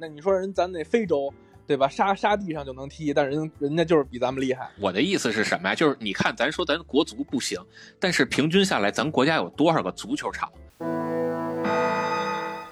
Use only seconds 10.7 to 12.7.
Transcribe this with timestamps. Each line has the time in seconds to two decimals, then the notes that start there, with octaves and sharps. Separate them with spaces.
10.82 A2 E3 B3 E4
11.64 G1 A5 D#6